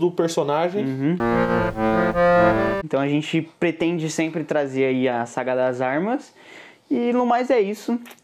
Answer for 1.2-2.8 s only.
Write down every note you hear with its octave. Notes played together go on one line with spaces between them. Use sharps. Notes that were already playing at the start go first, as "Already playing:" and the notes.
Already playing: A#2
F3
A2
A2
F3
F3
A2
G3